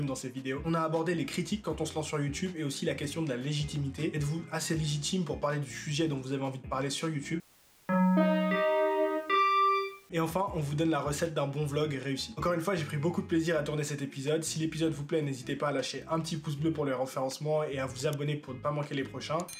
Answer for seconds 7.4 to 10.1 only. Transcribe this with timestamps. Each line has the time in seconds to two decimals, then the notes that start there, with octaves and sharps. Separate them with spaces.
7.89 F#3
8.17 D#4
8.51 G4
9.30 G4 D6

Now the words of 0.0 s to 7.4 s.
dans ses vidéos. On a abordé les critiques quand on se lance sur YouTube et aussi la question de la légitimité. Êtes-vous assez légitime pour parler du sujet dont vous avez envie de parler sur YouTube?